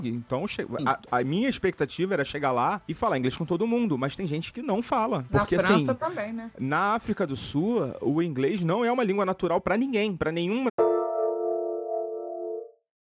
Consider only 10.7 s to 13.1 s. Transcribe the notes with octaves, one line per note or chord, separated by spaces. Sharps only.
F4 A4 A#4 D5 E5 F5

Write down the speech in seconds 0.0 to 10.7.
Então, che- a, a minha expectativa era chegar lá e falar inglês com todo mundo, mas tem gente que não fala. Na Porque, França assim. também, né? Na África do Sul, o inglês não é uma língua natural pra ninguém, pra nenhuma